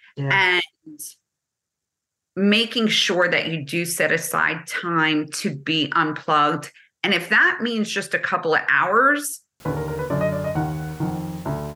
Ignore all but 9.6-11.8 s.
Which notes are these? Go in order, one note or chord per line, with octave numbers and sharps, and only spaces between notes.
D#2 D3 B4
A#4
A#4
B4
F#2 D3 D5
D#5
D5
D#5
D#2 D#3 F#5
F2 D#3
D2 D3